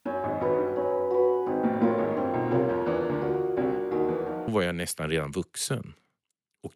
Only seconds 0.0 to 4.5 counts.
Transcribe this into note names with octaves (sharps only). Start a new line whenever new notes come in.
F#2 C#4
G#1 G#2
G#1 G#2 F#4 B4
G2
F#2 C#4
F#4 B4
G#1 G#2 C4
A1 A2
A#2
A1 A2 F4 A#4 C#5
G#1 G#2
G2 C4
B1 B2
B2
C2 C3 F4 A#4 C#5
F2 F3
E2 E3 D4
D2 D3
F#4 A#4 D#5
C2 C3 D4
D#2 D#3 F#4 A#4 D#5
E2 E3
F3 D#4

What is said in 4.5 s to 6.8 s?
var jag nästan redan vuxen. Och